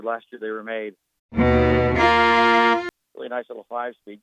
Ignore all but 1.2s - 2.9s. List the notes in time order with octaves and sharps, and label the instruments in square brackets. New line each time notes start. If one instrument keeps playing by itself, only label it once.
[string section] D#2 B2
[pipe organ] A#3 [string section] F4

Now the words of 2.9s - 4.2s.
Really nice little five speed.